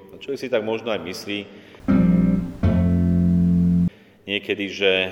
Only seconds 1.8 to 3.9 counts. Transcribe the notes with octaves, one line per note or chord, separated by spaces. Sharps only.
A#1 F3 G3 C4
F2 A3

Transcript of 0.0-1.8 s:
A človek si tak možno aj myslí